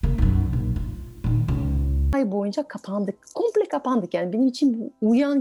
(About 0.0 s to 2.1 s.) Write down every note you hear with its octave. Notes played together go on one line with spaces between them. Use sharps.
C#3 A#3
B1 F#2
A#1
F4
A#2 D#3
C#2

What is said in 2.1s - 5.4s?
ay boyunca kapandık, komple kapandık. Yani benim için uyan